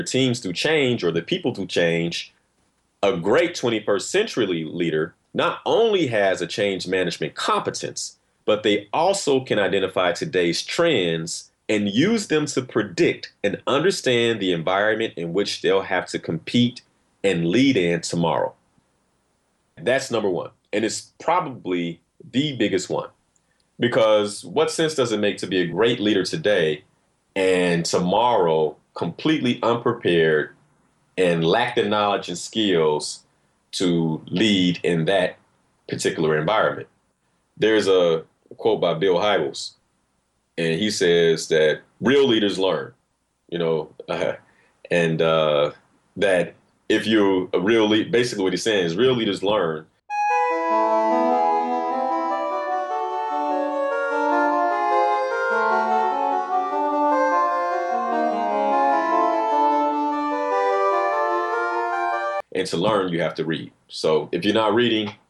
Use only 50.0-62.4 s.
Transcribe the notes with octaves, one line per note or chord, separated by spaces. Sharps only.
G#5
B4
E4
A3
E4
B3
G#4
B3
E4
C4
E4
D5
F#4
F#4
A4
F#4
D4
C#5
C#5
A#4
D4
F4
F4
G#4
C5
C5
A#4
A3
F#4
A4
C#4
F#4
G4
D4
D4
C5
F4
C5
F#4
A#3
D#4
G#3
C#4
F4
E4
A4
A4
D4
D4
D4
D5
B4
G4
D5
F4
A4
F4
A#4
F4
G5
D5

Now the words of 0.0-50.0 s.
teams through change or the people through change. A great 21st century leader not only has a change management competence, but they also can identify today's trends and use them to predict and understand the environment in which they'll have to compete and lead in tomorrow. That's number one. And it's probably the biggest one. Because what sense does it make to be a great leader today and tomorrow completely unprepared and lack the knowledge and skills to lead in that particular environment? There's a quote by Bill Hybels, and he says that real leaders learn, you know, uh, and uh, that if you're a real lead, basically what he's saying is real leaders learn,